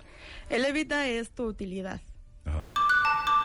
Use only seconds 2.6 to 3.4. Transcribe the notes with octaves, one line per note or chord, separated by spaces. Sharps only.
D6
F#6
A5
D6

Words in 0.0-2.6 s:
El EBITDA es tu utilidad Ajá.